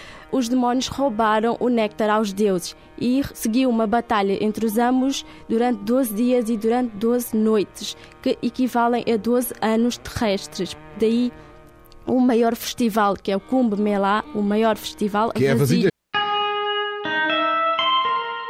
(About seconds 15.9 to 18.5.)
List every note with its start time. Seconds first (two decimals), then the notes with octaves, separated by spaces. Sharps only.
16.15 G#4
17.05 D#4
17.30 E5
17.79 C6
18.05 A#4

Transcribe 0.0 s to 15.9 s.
os demónios roubaram o néctar aos deuses e seguiu uma batalha entre os ambos durante 12 dias e durante 12 noites, que equivalem a 12 anos terrestres. Daí o maior festival, que é o Kumbh Mela, o maior festival, que é a vasilha